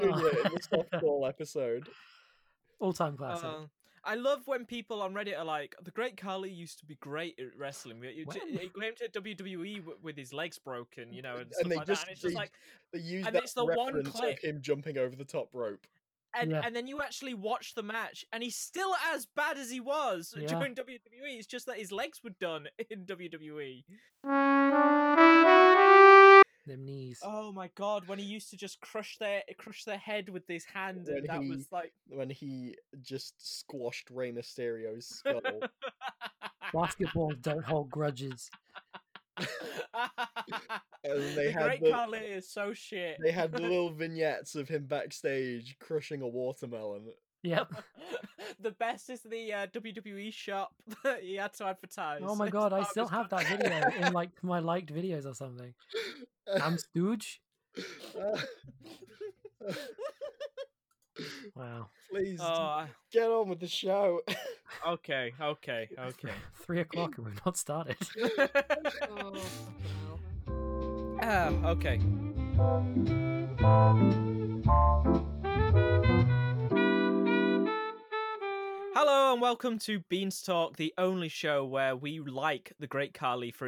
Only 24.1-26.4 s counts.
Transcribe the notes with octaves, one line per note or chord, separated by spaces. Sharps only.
C#4
D4
E4
F#4
G4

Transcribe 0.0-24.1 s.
in the softball episode. All time classic. Uh, I love when people on Reddit are like, "The Great Khali used to be great at wrestling. You- you- He came to WWE w- with his legs broken, you know, and And they like just- that." And it's just they- like, They use And that it's the one reference clip. of him jumping over the top rope. and Yeah. and then you actually watch the match, and he's still as bad as he was Yeah. during WWE. It's just that his legs were done in WWE.